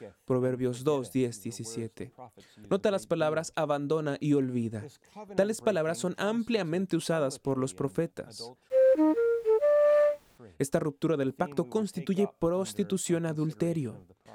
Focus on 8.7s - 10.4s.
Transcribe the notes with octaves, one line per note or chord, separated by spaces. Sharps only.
C5
D#4
A#4
A4
D5